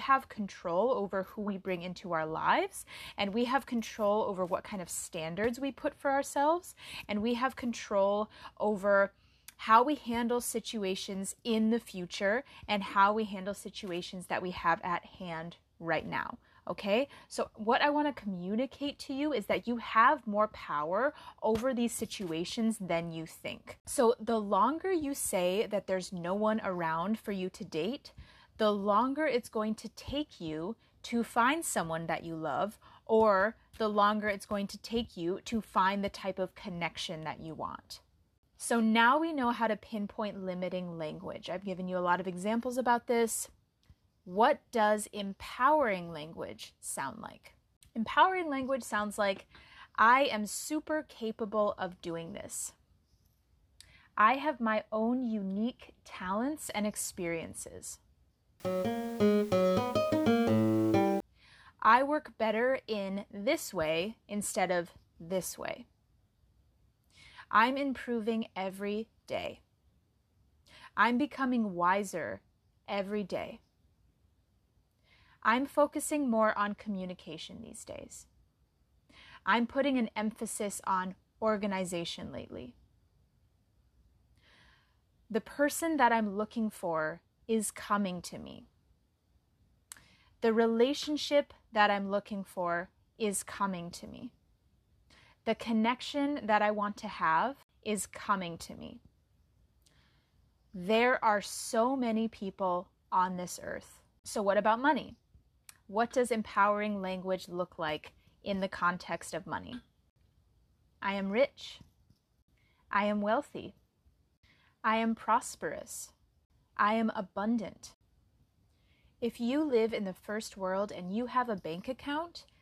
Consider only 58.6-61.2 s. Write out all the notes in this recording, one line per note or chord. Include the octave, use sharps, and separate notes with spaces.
F#3
A#3
G#3
F#3
B3
D#5
D#4
A#3
A2
G3